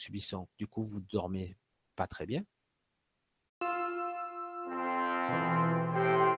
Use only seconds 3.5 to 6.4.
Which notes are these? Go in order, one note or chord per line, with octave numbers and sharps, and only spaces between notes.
F4 E6
F2 C4
B2 E3
A2 G4 C5 G5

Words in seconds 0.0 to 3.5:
subissons. Du coup, vous dormez pas très bien.